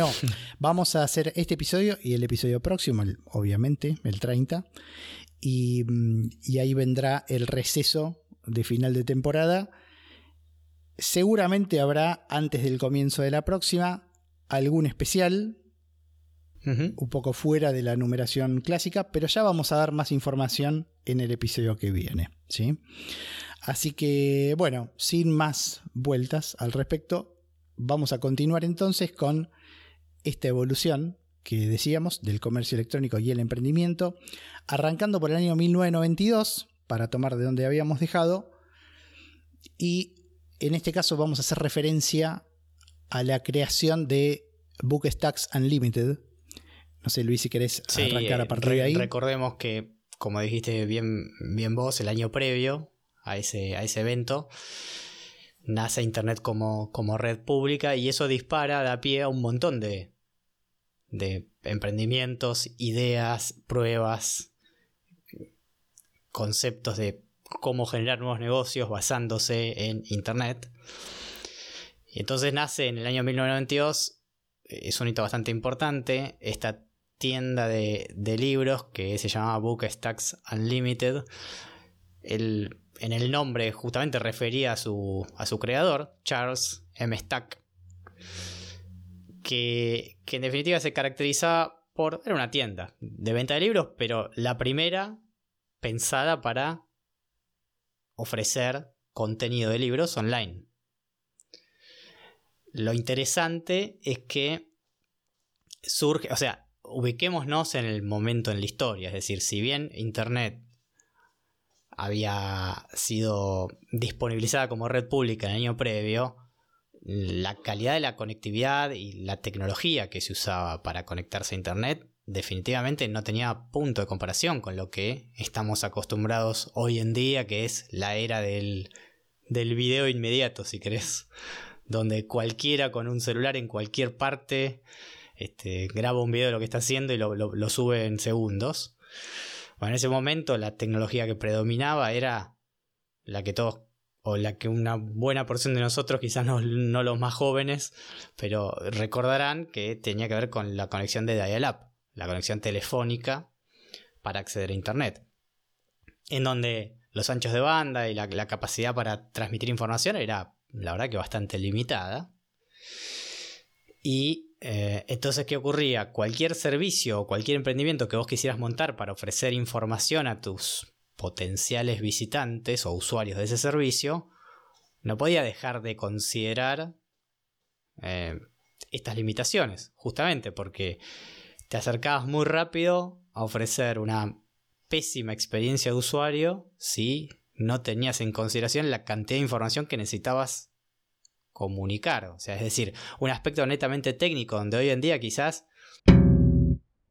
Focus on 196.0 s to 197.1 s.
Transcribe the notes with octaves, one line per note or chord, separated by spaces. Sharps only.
B1 E2 C3 F#3